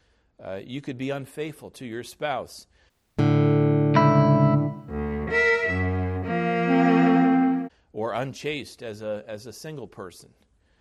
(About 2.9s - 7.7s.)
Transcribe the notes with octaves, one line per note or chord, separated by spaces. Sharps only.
A2 D3
C#2 E4
D2
A#4 E5
F#2
F3 A#3
C4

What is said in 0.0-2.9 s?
Uh, you could be unfaithful to your spouse